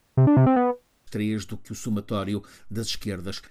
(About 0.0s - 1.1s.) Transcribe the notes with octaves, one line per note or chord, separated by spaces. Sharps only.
C3
D4
C3
C4
B3